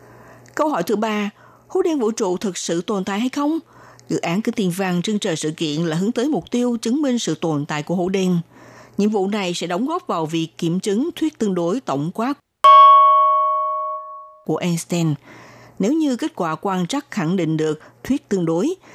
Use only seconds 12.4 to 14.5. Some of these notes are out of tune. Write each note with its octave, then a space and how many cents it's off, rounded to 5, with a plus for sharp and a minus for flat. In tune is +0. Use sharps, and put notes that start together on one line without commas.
D#5 -10 C#6 +0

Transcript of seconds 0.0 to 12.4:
Câu hỏi thứ ba, hố đen vũ trụ thực sự tồn tại hay không? Dự án kính tiền vàng trưng trời sự kiện là hướng tới mục tiêu chứng minh sự tồn tại của hố đen. Nhiệm vụ này sẽ đóng góp vào việc kiểm chứng thuyết tương đối tổng quát